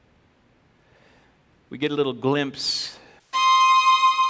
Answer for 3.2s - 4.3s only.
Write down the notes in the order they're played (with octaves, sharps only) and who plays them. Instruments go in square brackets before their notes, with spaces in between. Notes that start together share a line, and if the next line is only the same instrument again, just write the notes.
[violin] C6 D#6